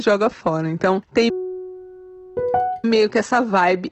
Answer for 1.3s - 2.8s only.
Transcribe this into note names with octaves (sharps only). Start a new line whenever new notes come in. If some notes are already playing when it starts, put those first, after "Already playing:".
Already playing: F#4
B4
F#5